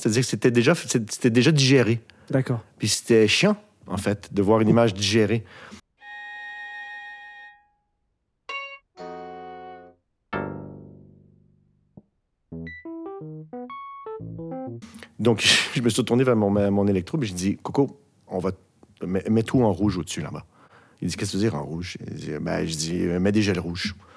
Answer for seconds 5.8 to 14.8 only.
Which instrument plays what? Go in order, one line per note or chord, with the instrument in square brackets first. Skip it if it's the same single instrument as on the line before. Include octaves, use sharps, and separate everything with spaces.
[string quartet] G#5 A#6
[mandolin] C#5
[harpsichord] F2 D#4 [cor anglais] F#4
[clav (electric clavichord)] G1 D2 A#3 A4
[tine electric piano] E2
B6
E4
G4
D#3
B3
C#6
A4
A1
E3
C4
A#2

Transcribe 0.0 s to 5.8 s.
C'est-à-dire que c'était déjà c'était déjà digéré. d'accord. Puis c'était chiant en fait de voir une image digérée.